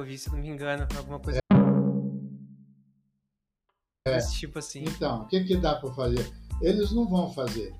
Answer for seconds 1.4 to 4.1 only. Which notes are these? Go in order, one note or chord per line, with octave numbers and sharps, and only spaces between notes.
C#3 G3 G#3